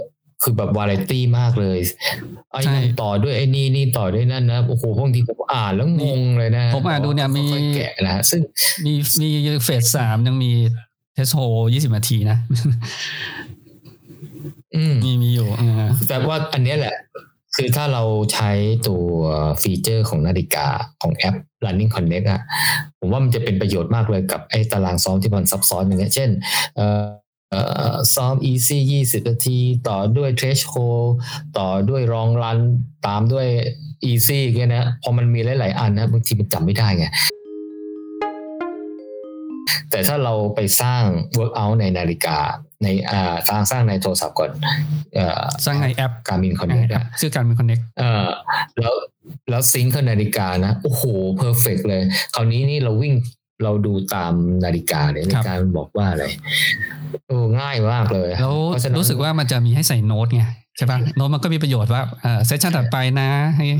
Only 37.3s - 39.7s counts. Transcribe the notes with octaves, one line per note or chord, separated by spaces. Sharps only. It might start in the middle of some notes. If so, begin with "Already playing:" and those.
Already playing: G#4
D#4
G#4
D#4
G#4 D#5
D#4
F4
G#4
C5
D#4
C4